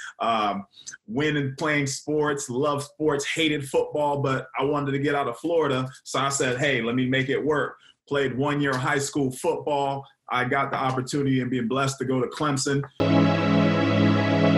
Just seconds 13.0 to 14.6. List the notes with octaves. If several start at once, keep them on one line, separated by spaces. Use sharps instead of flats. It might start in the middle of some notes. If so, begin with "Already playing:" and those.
Already playing: G#2 E3 G#3 C#4 E5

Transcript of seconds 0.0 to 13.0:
Um, winning playing sports, love sports, hated football, but I wanted to get out of Florida. So I said, hey, let me make it work. Played one year high school football. I got the opportunity and being blessed to go to Clemson